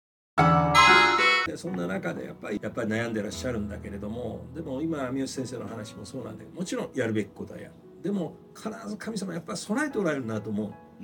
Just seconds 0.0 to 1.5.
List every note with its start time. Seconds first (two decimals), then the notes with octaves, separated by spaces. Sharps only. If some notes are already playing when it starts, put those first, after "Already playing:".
0.38 E2 D3 C#4 F#5 B5 E6
0.75 G#4 A#5 C6 E6
0.87 D4 F4 F#4
1.18 F#4 B4